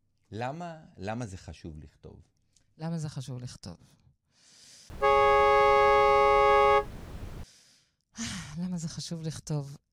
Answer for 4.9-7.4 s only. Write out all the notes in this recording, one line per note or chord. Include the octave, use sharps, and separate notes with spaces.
G#4 C#5